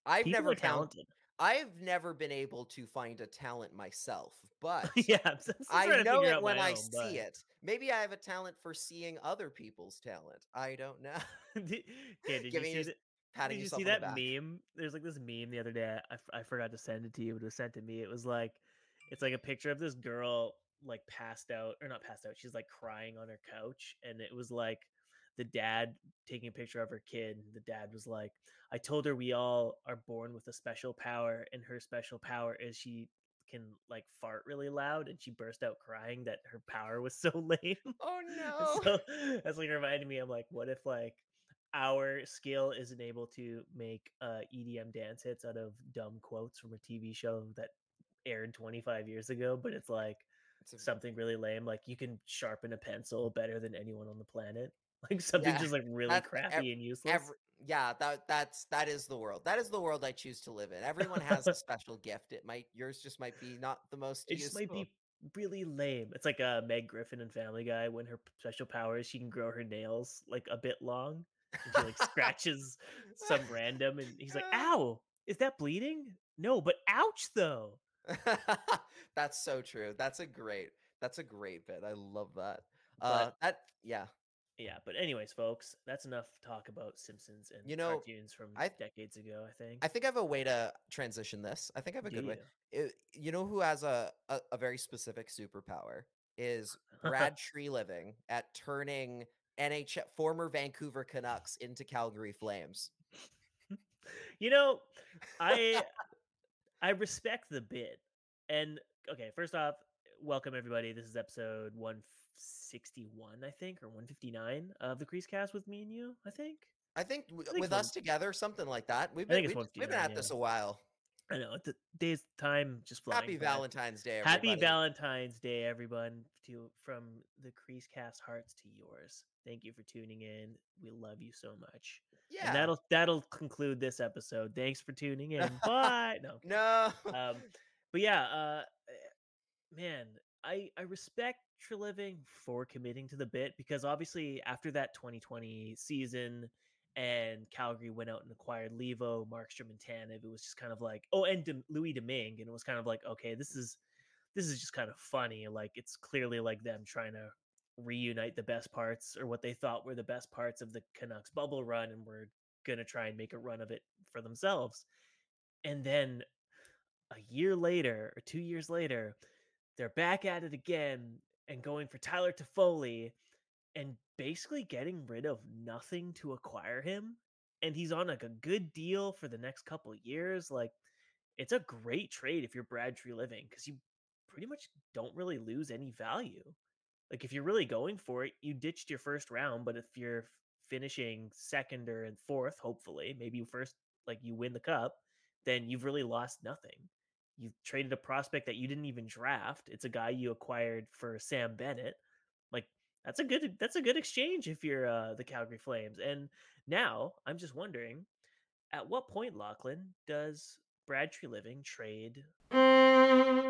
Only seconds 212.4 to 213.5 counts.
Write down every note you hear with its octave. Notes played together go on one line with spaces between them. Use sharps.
C4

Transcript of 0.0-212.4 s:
I've People never talent. talented. I've never been able to find a talent myself, but yeah, I'm s- I'm I know it when my I own, see but- it. Maybe I have a talent for seeing other people's talent. I don't know. did, okay, did you see, Patting did you see that meme? There's like this meme the other day. I, f- I forgot to send it to you, but it was sent to me. It was like, it's like a picture of this girl like passed out, or not passed out. She's like crying on her couch, and it was like the dad taking a picture of her kid. The dad was like, I told her we all are born with a special power, and her special power is she can like fart really loud, and she burst out crying that her power was so lame. Oh no. so that's like reminded me. I'm like, what if like our skill isn't able to make uh, EDM dance hits out of dumb quotes from a TV show that aired 25 years ago, but it's like It's a- something really lame. Like you can sharpen a pencil better than anyone on the planet. Like something Yeah, just like really crappy and useless. Every, yeah, that that's that is the world. That is the world I choose to live in. Everyone has a special gift. It might yours just might be not the most it just might be really lame. It's like uh, Meg Griffin and Family Guy when her special power is she can grow her nails like a bit long. And she like scratches some random and he's like, ow, is that bleeding? No, but ouch though. that's so true. That's a great. That's a great bit. I love that. Uh, that yeah. Yeah, but anyways, folks, that's enough talk about Simpsons and You know, cartoons from I- decades ago, I think. I think I have a way to transition this. I think I have a Do good way. you? It- you know who has a, a a very specific superpower is Brad Treliving at turning NHL former Vancouver Canucks into Calgary Flames. You know, I I respect the bid. And okay, first off, welcome everybody. This is episode 161, I think, or 159 of the Crease Cast with me and you, I think. I think, w- think with us together, something like that. We've been, we've, we've been 159, at this a while. I know the days time just flying. Happy by. Valentine's Day, Happy. Valentine's Day, everyone! To from the Crease Cast hearts to yours. Thank you for tuning in. We love you so much. Yeah. And that'll that'll conclude this episode. Thanks for tuning in. Bye. No. no. Um, but yeah, uh, eh, man, I I respect Treliving for committing to the bit because obviously after that 2020 season and Calgary went out and acquired Leivo, Markstrom, and Tanev, it was just kind of like, oh, and Dem- Louis Domingue, and it was kind of like, okay, this is this is just kind of funny. Like it's clearly like them trying to reunite the best parts or what they thought were the best parts of the Canucks bubble run, and we're gonna try and make a run of it for themselves. And then a year later or two years later, they're back at it again and going for Tyler Toffoli and basically getting rid of nothing to acquire him. And he's on like a good deal for the next couple years. Like it's a great trade if you're Brad Treliving because you pretty much don't really lose any value. Like if you're really going for it, you ditched your first round, but if you're finishing second or and fourth, hopefully, maybe you first like you win the cup, then you've really lost nothing. You traded a prospect that you didn't even draft. It's a guy you acquired for Sam Bennett. Like that's a good that's a good exchange if you're uh, the Calgary Flames. And now I'm just wondering, at what point, Lachlan, does Brad Treliving trade